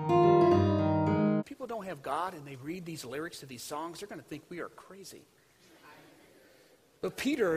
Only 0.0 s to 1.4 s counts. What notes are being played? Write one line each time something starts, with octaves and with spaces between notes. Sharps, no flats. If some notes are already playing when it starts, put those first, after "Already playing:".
Already playing: D#3
F4
G3
E4
G2 D#4
D#3
G#3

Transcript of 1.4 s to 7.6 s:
people don't have God and they read these lyrics to these songs, they're going to think we are crazy. But Peter,